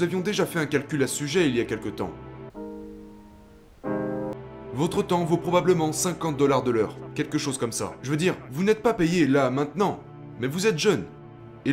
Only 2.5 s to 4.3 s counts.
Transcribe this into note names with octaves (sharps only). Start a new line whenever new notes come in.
G#3 D#4 A#4
F2 C3 D#3 G#3 C4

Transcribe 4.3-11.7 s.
Votre temps vaut probablement 50 dollars de l'heure, quelque chose comme ça. Je veux dire, vous n'êtes pas payé là, maintenant, mais vous êtes jeune. Et